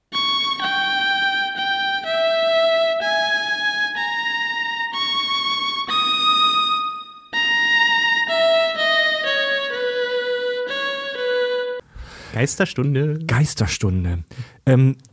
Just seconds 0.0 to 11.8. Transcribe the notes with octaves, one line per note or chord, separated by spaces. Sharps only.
C#6
G5
G5
E5
G#5
A#5
C#6
D#6
A#5
E5
D#5
C#5
B4
C#5
B4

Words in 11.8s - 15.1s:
Geisterstunde. Geisterstunde. Ähm,